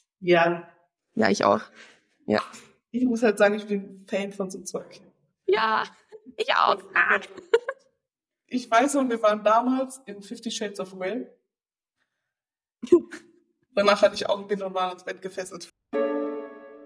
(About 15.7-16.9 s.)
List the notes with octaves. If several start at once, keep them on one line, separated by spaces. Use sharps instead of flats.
D4 A4 C#5 E5